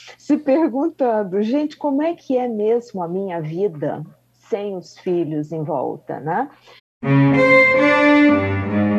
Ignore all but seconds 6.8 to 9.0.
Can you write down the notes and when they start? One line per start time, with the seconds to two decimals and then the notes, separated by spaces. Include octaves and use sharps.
7.05 C#3
7.37 C5
7.78 D4
8.33 G2
8.68 G#2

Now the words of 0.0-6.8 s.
se perguntando: gente, como é que é mesmo a minha vida sem os filhos em volta, né?